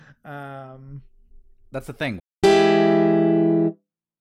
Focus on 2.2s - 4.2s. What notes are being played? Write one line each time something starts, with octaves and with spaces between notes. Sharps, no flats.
E3 G#3 E4 G4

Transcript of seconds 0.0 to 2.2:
Um That's the thing.